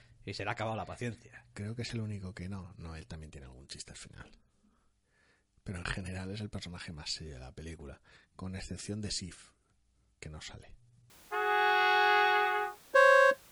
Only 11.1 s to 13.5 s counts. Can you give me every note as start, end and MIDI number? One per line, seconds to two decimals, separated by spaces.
11.32 12.70 66
11.32 12.70 68
12.94 13.30 72
12.94 13.30 73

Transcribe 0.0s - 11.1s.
y se le ha acabado la paciencia. Creo que es el único que no. No, él también tiene algún chiste al final. Pero en general es el personaje más serio de la película, con excepción de Sif, que no sale.